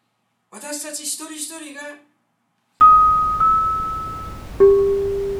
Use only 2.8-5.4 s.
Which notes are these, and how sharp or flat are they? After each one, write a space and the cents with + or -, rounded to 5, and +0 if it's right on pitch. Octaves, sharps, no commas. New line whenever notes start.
D#6 +15
E6 -25
G4 +20